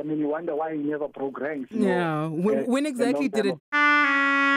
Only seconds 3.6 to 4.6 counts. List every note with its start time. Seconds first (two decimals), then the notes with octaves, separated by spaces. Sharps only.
3.73 D4
4.04 C#4